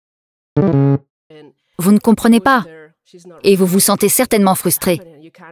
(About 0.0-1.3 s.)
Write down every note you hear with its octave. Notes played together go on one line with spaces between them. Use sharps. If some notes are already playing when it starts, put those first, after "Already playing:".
D3
G3
E3
C#3